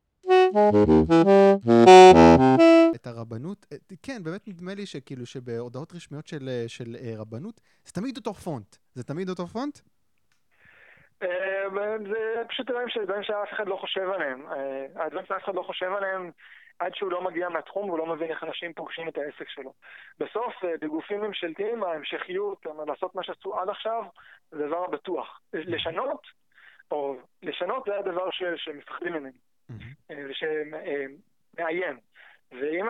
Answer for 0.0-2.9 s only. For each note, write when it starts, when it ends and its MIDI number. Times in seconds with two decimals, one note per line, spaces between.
0.26 0.46 66
0.54 0.68 56
0.72 0.82 44
0.86 1.00 39
1.09 1.23 52
1.24 1.52 55
1.65 1.83 46
1.86 2.08 54
2.13 2.32 40
2.37 2.57 48
2.57 2.88 64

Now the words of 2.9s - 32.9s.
את הרבנות. כן, באמת נדמה לי שכאילו שבהודעות רשמיות של, של רבנות, זה תמיד אותו פונט. זה תמיד אותו פונט? זה פשוט דברים שאף אחד לא חושב עליהם. הדברים שאף אחד לא חושב עליהם עד שהוא לא מגיע מהתחום והוא לא מבין איך אנשים פוגשים את העסק שלו. בסוף, אה, בגופים ממשלתיים, ההמשכיות, לעשות מה שעשו עד עכשיו, זה דבר בטוח. לשנות, או לשנות זה הדבר ש, שמפחדים ממנו, אה, ושמאיים. ואם